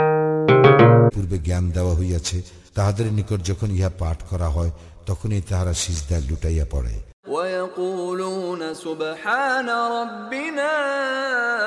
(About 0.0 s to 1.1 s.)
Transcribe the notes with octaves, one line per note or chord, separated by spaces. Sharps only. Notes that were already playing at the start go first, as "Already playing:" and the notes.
Already playing: D#3
C3
C#3
A#2